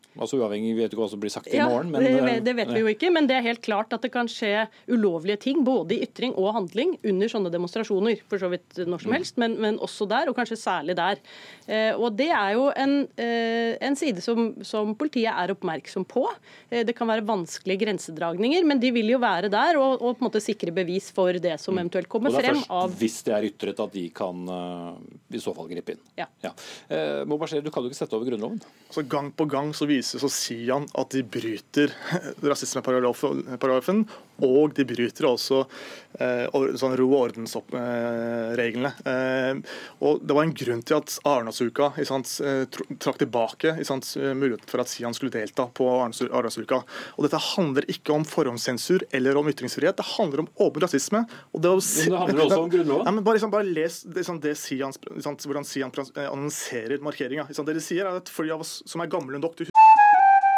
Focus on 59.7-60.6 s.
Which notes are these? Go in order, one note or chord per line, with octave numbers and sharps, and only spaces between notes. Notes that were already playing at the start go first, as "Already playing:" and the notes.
A5
G#5
F#5
G5
G5